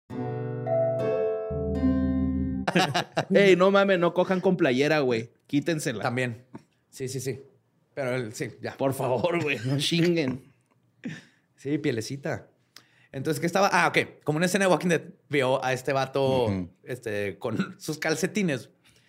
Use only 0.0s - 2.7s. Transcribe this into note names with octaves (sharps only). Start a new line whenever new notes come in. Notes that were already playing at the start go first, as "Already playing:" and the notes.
B2 D3
E5 F#5
A4 C5 C#5
D#2 C#3 G3
C4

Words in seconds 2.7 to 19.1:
Ey, no mames, no cojan con playera, güey. Quítensela. También. Sí, sí, sí. Pero el- sí, ya. Por favor, güey. No chinguen. Sí, pielecita. Entonces, ¿qué estaba? Ah, ok. Como una escena de Walking Dead, vio a este vato este, con sus calcetines.